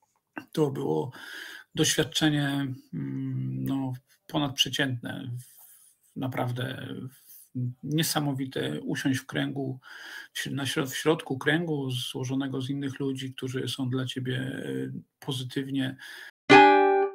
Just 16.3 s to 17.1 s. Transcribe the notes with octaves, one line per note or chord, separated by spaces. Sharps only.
D4 G4 G#5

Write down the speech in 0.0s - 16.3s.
To było doświadczenie mm, no, ponadprzeciętne, naprawdę niesamowite usiąść w kręgu, w środku kręgu złożonego z innych ludzi, którzy są dla ciebie e, pozytywnie